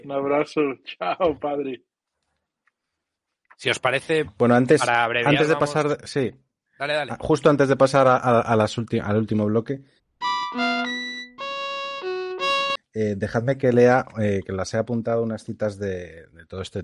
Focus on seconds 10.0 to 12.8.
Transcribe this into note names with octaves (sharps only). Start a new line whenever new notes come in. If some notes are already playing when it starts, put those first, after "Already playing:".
B5 D6
B3 F5
B6
C#5
F#4
C#5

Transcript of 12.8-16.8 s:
eh, dejadme que lea, eh, que las he apuntado unas citas de, de todo este